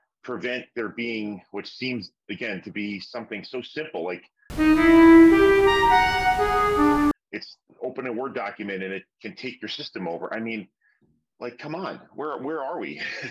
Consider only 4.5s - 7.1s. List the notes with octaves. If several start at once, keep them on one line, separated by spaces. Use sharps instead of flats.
D#4
E4
G4
A#5
F#5
G#4
D4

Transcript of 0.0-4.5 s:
prevent there being which seems again to be something so simple like